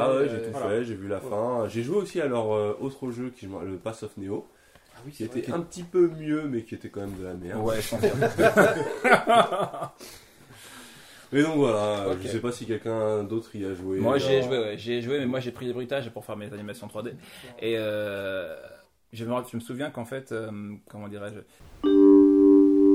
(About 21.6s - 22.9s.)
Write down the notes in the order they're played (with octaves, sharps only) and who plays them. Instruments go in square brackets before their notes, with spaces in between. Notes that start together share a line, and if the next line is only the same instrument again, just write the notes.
[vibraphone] D4 G4